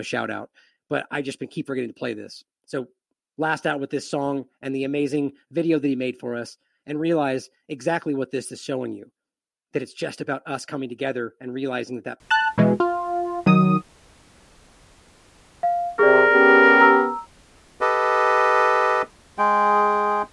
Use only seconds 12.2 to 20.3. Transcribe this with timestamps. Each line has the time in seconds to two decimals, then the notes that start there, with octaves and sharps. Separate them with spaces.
12.31 A5 F#6
12.58 B2 E3 G#3
12.80 F4
13.46 D#3 F#3 D#6
15.63 F5
15.99 C3 G#4 A#4 D5
16.32 B3 C#4 G4
16.80 A#5 E6
17.81 G4 A4 B4 D#5
19.38 G#3 G#4 G5